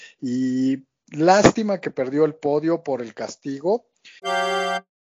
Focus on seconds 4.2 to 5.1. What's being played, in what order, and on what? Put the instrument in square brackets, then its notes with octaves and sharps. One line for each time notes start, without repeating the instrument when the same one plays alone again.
[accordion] F#3 G4 F5 G6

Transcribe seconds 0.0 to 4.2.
y lástima que perdió el podio por el castigo.